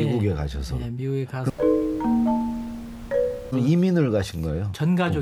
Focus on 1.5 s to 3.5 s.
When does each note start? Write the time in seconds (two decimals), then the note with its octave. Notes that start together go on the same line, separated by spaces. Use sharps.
1.58 D#4 A4 B4 D5
2.00 A#3 A#5
2.26 D#5 A5
3.11 B4 C#5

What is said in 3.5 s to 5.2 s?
그럼 이민을 가신 거예요? 전 가족 어.